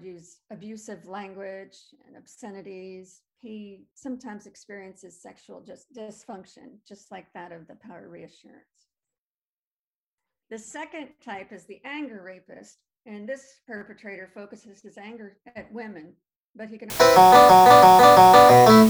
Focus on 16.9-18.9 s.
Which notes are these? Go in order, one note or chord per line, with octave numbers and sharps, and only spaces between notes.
C4 E4 B4
F#3
B3 D4
F#3
B3 D4
F#3
B3 D4
F#3
B3 D4
B2
A3 E4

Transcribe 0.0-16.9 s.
use abusive language and obscenities. He sometimes experiences sexual just dysfunction, just like that of the power reassurance. The second type is the anger rapist. And this perpetrator focuses his anger at women but he can